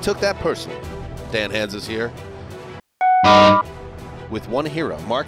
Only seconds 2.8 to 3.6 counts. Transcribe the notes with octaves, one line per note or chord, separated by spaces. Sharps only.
F#5
G2 D#4 B5 D6 F6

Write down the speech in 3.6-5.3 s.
with one hero, Marc